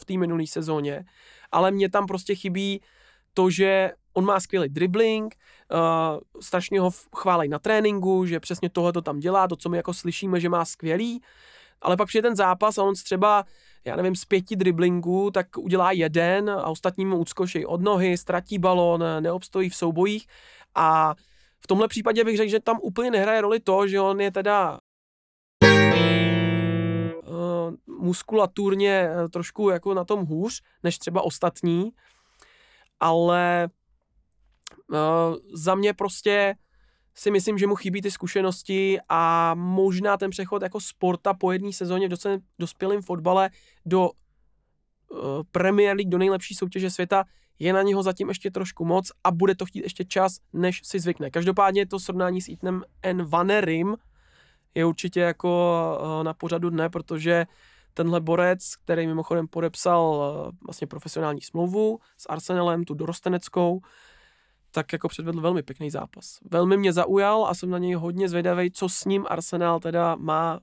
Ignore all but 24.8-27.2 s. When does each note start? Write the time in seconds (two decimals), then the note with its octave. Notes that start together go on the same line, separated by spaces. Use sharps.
25.62 G#2 D#3 G4 A#4 C#5
25.91 A2 E3 F3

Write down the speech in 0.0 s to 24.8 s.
té minulé sezóně, ale mě tam prostě chybí to, že on má skvělý dribbling, uh, strašně ho chválej na tréninku, že přesně tohle to tam dělá, to, co my jako slyšíme, že má skvělý, ale pak přijde ten zápas a on třeba, já nevím, z pěti driblingů, tak udělá jeden a ostatní mu od nohy, ztratí balon, neobstojí v soubojích. A v tomhle případě bych řekl, že tam úplně nehraje roli to, že on je teda